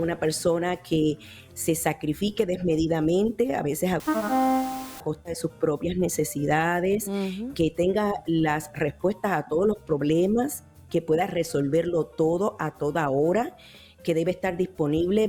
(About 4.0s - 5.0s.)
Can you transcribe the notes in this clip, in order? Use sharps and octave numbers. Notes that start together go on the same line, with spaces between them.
D#4
A3
G#3
C4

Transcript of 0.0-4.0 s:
una persona que se sacrifique desmedidamente, a veces a